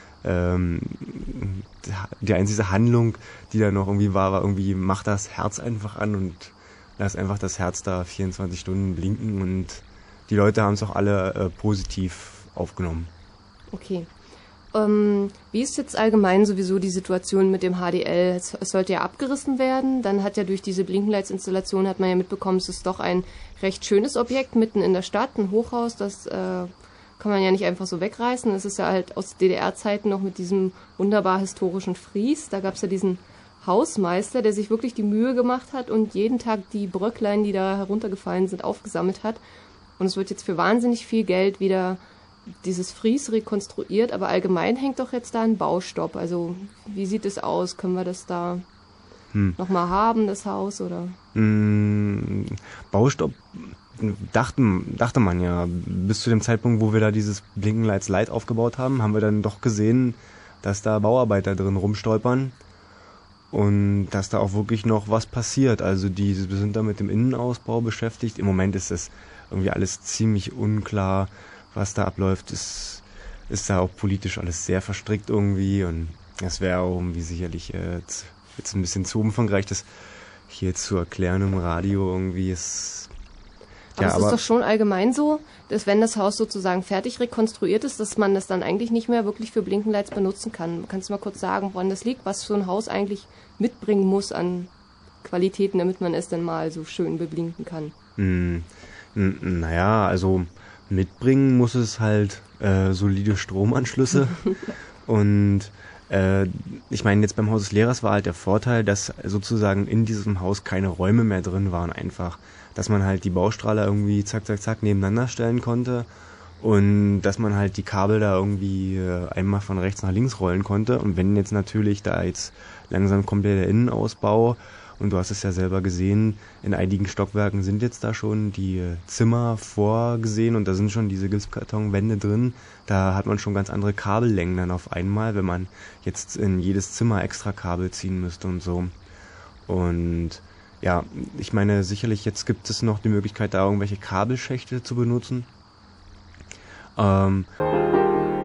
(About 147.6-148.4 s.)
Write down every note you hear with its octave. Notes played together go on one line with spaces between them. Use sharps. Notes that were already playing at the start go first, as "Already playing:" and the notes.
Already playing: D#2 D#3 G#4 C5
G3 F4 G#4
G3 G4 A#4
D#3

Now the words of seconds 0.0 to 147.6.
ähm, die einzige Handlung, die da noch irgendwie war, war irgendwie, mach das Herz einfach an und lass einfach das Herz da 24 Stunden blinken und die Leute haben es auch alle äh, positiv aufgenommen. Okay. Ähm, wie ist jetzt allgemein sowieso die Situation mit dem HDL? Es, es, sollte ja abgerissen werden. Dann hat ja durch diese Blinkenlights-Installation hat man ja mitbekommen, es ist doch ein recht schönes Objekt mitten in der Stadt, ein Hochhaus, das äh, kann man ja nicht einfach so wegreißen. Es ist ja halt aus DDR-Zeiten noch mit diesem wunderbar historischen Fries. Da gab es ja diesen Hausmeister, der sich wirklich die Mühe gemacht hat und jeden Tag die Bröcklein, die da heruntergefallen sind, aufgesammelt hat. Und es wird jetzt für wahnsinnig viel Geld wieder dieses Fries rekonstruiert, aber allgemein hängt doch jetzt da ein Baustopp. Also wie sieht es aus? Können wir das da hm. nochmal haben, das Haus oder? Hm, Baustopp dachten, dachte man ja. Bis zu dem Zeitpunkt, wo wir da dieses Blinkenlights Light aufgebaut haben, haben wir dann doch gesehen, dass da Bauarbeiter drin rumstolpern und dass da auch wirklich noch was passiert. Also die wir sind da mit dem Innenausbau beschäftigt. Im Moment ist das irgendwie alles ziemlich unklar was da abläuft, ist, ist da auch politisch alles sehr verstrickt irgendwie und das wäre auch irgendwie sicherlich äh, jetzt, jetzt ein bisschen zu umfangreich, das hier zu erklären im Radio irgendwie ist. Aber ja, es ist aber doch schon allgemein so, dass wenn das Haus sozusagen fertig rekonstruiert ist, dass man das dann eigentlich nicht mehr wirklich für Blinkenlights benutzen kann. Kannst du mal kurz sagen, woran das liegt, was so ein Haus eigentlich mitbringen muss an Qualitäten, damit man es dann mal so schön beblinken kann? Hm, naja, also mitbringen muss es halt äh, solide Stromanschlüsse. und äh, ich meine, jetzt beim Haus des Lehrers war halt der Vorteil, dass sozusagen in diesem Haus keine Räume mehr drin waren einfach. Dass man halt die Baustrahler irgendwie zack, zack, zack nebeneinander stellen konnte und dass man halt die Kabel da irgendwie äh, einmal von rechts nach links rollen konnte. Und wenn jetzt natürlich da jetzt langsam kommt ja der Innenausbau und du hast es ja selber gesehen, in einigen Stockwerken sind jetzt da schon die äh, Zimmer vorgesehen und da sind schon diese Gipskartonwände drin. Da hat man schon ganz andere Kabellängen dann auf einmal, wenn man jetzt in jedes Zimmer extra Kabel ziehen müsste und so. Und ja, ich meine, sicherlich jetzt gibt es noch die Möglichkeit, da irgendwelche Kabelschächte zu benutzen. Ähm,